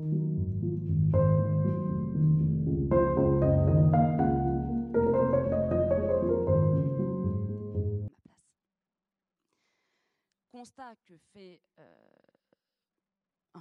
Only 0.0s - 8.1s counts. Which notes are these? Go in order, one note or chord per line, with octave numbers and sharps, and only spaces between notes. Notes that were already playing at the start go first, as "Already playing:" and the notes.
Already playing: D#3
F#3
G#1
F3
G#1
G#1 C5
D#3
F#3
F1
D#3
F1
C#2
F3 C5
C#2 C5
F#1 D#5
D#3 D#5
A#3 F5
C#2 F#5
F3
A#3
F1 A#4
A#4
C5
C3
C#5
F1
D#5
F2 D#5
C#5
G#3
C5
F2
A#4
G#1 C5
C#3
F#3
G#2
G#3
G#2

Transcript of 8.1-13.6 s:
ma place. Constat que fait euh, un